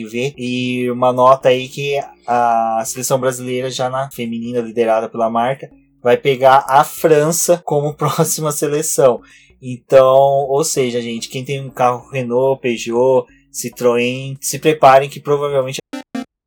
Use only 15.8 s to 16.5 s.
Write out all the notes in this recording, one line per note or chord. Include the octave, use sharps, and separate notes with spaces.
C4 D4
A#3 C4